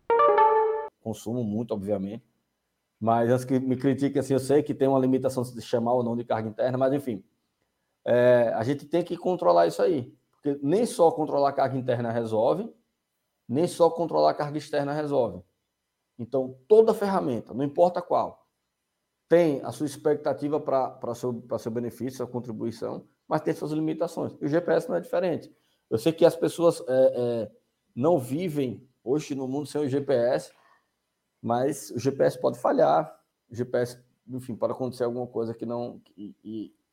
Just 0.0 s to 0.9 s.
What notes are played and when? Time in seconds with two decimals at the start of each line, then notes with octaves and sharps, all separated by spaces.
0.10 A#4
0.19 D5
0.28 G#4
0.38 A4